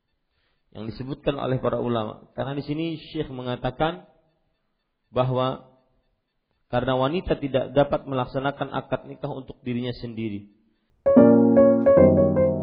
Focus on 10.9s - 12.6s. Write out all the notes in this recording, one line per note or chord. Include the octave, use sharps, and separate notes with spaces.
C#5
A#2 F3 A#3 C#4 D5
C#5
C#5
F#2 D#3 G3 B3 C5
C#5
C5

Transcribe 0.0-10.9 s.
yang disebutkan oleh para ulama. Karena di sini Syekh mengatakan bahwa karena wanita tidak dapat melaksanakan akad nikah untuk dirinya sendiri.